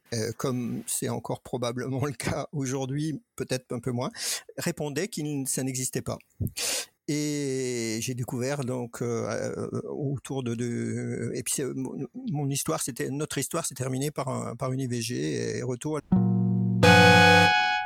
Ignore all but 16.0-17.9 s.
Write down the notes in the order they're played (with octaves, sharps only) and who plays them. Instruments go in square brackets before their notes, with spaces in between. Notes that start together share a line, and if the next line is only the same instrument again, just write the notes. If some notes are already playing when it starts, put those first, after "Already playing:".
[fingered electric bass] A#2 F#3
[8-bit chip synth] G2 F3 B4 [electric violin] F#5 G#5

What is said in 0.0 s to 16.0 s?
comme c'est encore probablement le cas aujourd'hui, peut-être un peu moins, répondaient que ça n'existait pas. Et j'ai découvert donc euh, euh, autour de, de et puis c'est- mon, histoire c'était notre histoire s'est terminée par un, par une IVG et retour à